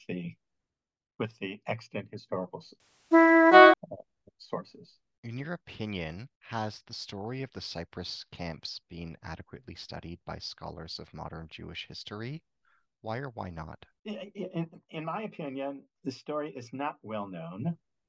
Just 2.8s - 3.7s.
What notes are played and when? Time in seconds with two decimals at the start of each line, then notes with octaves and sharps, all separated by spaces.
3.11 E4
3.52 F#4 D#5